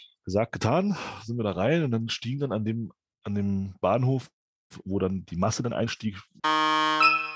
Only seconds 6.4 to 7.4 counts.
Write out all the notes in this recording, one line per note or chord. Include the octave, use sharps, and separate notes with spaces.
D#3
E6 D#7 E7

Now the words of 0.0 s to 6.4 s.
gesagt, getan, sind wir da rein und dann stiegen dann an dem, an dem Bahnhof, wo dann die Masse dann einstieg,